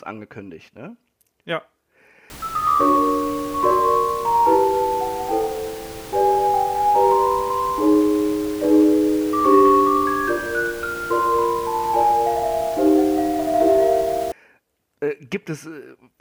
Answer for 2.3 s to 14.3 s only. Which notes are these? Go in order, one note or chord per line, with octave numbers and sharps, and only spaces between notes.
E6
D#6
D6
D4 F#4 A#4 C#5 C#6
C#6
F#4 A#4 D5 C6
C#6
A#5
E4 G4 B4 A5
A5
F#5
E4 A4 C5 G5
G4 B4 D5 G#5
G#5
G5
G#5
G4 B4 D5 A#5
C6
B5
C6
D#4 G#4 C#5
D#4 G#4 B4 D5
D6
D4 G4 C5 C#6
C#6
D6
G#6
F4 A#4 D5 G6
F#6
F6
F4 A#4 D5 C6
B5
A5
A5
F4 A#4 D5 G#5
F5
E5
D#4 G4 C5 F5
F#5
F5
E5
F5
E4 G4 A#4 E5
F5
F5